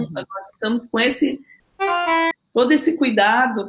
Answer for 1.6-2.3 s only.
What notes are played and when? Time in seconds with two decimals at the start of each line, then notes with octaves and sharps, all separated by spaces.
1.81 G4
1.87 F4
2.07 E4